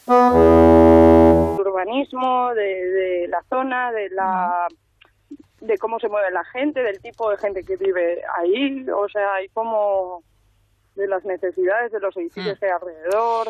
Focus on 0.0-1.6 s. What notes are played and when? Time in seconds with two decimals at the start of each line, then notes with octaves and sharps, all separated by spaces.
0.09 B3
0.31 E2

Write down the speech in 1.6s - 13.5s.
urbanismo, de, de la zona, de la... de cómo se mueve la gente, del tipo de gente que vive ahí, o sea, hay como de las necesidades de los edificios que mm. hay alrededor,